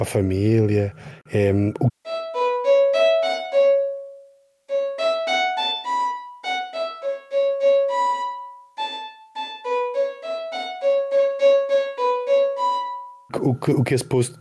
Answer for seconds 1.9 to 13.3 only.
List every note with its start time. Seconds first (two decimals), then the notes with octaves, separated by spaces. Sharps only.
2.05 E5
2.35 B4
2.64 C#5
2.94 E5
3.23 F#5
3.52 C#5
4.69 C#5
4.98 E5
5.27 F#5
5.57 A5
5.85 B5
6.44 F#5
6.73 E5
7.02 C#5
7.31 C#5
7.61 C#5
7.90 B5
8.78 A5
9.36 A5
9.64 B4
9.94 C#5
10.23 E5
10.52 F#5
10.82 C#5
11.11 C#5
11.39 C#5
11.69 C#5
11.98 B4
12.27 C#5
12.57 B5